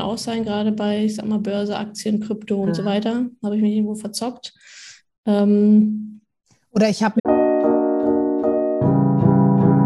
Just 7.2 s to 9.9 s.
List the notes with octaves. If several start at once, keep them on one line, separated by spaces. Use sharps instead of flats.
A#3 D4 F#4 A#4 D#5
A#3 D4 F#4 A#4 D#5
A#3 D4 F#4 A#4 D#5
A#3 D4 F#4 A#4 D#5
C#3 E3 G3
C#3 E3 G3
C#3 E3 G3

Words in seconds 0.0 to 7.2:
auch sein, gerade bei, ich sag mal, Börse, Aktien, Krypto und mhm. so weiter. Habe ich mich irgendwo verzockt. Ähm, oder ich habe